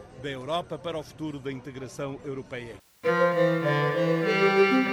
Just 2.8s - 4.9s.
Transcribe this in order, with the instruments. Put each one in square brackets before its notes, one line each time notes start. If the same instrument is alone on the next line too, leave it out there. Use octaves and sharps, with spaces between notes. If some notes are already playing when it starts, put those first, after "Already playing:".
[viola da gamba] F3 [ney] B4
[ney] C5
[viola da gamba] E3 [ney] C5
[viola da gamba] D3 [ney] D5
[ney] B4
[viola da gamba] E3 [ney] C5
[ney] B4
[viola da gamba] G3 [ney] A4
[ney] G4
G4
C4